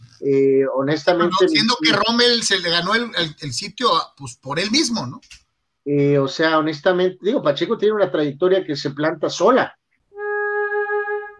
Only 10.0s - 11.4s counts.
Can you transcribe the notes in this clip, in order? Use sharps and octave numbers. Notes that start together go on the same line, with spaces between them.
G#4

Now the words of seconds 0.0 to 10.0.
Eh, honestamente. siendo que Rommel se le ganó el, sitio pues, por él mismo, ¿no? Eh, o sea, honestamente, digo, Pacheco tiene una trayectoria que se planta sola.